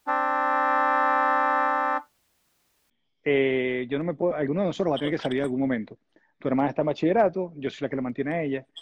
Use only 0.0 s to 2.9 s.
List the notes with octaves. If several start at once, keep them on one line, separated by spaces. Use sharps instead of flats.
C4 D4